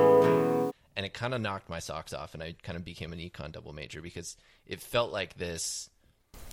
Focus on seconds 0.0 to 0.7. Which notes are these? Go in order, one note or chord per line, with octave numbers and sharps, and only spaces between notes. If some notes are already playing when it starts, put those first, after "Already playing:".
Already playing: A2 E3 G#3 B3 C#4
E2 B2 F#3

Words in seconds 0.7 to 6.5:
and it kind of knocked my socks off and i kind of became an econ double major because it felt like this